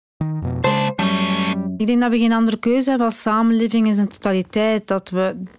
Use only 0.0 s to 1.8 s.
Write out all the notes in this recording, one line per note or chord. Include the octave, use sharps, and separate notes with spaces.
D#3
F2 B2
C#3 G#3 A#3 C5 A5
F#2 G3 A3 C#4